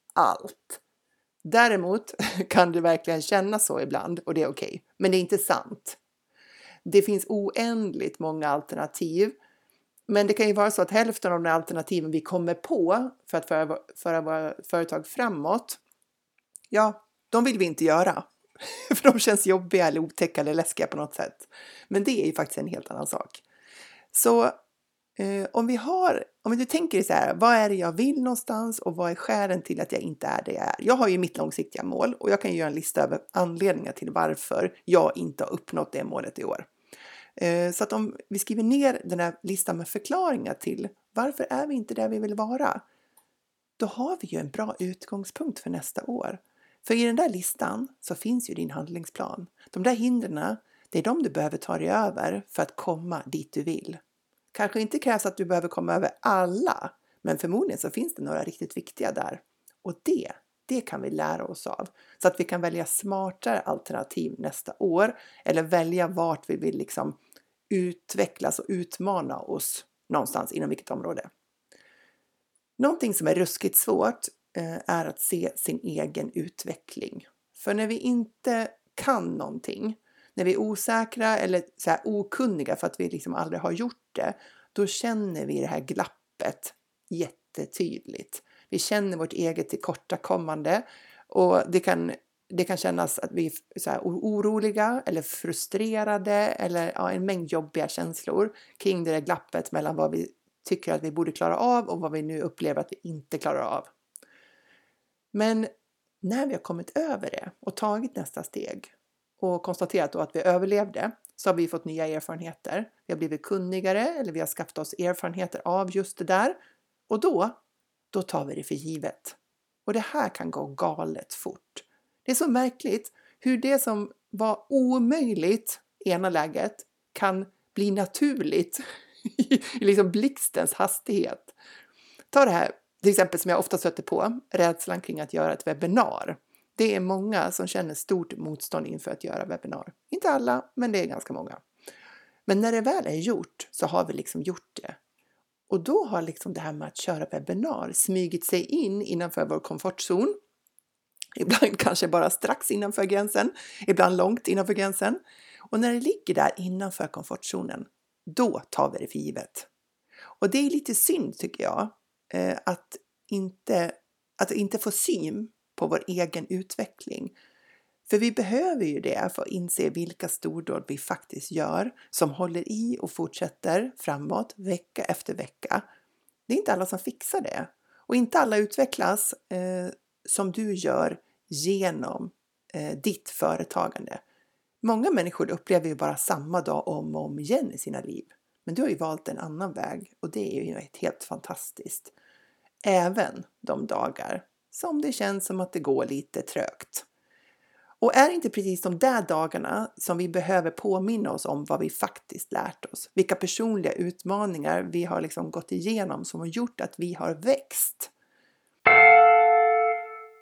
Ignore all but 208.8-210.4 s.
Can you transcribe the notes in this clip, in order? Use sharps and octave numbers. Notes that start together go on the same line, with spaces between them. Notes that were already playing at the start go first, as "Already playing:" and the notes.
A4 F5 F#5 E6